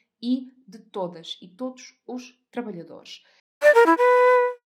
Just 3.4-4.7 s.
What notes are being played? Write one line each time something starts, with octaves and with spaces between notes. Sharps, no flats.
D5
A#4
E4
B4